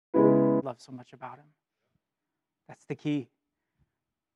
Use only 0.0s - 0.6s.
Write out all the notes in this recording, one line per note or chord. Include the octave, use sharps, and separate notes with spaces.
C#3 G#3 B3 E4 B4